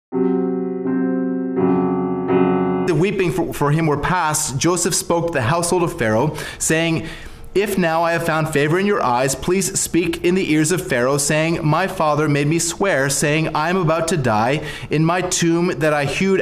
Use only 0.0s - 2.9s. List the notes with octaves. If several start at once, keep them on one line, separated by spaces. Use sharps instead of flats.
C3 F#3 C4
C3 F#3 C4
F2 C#3 F#3
F2 C#3 F#3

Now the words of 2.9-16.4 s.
of weeping for, for, him were past, Joseph spoke to the household of Pharaoh, saying, If now I have found favor in your eyes, please speak in the ears of Pharaoh, saying, My father made me swear, saying, I am about to die. In my tomb that I hewed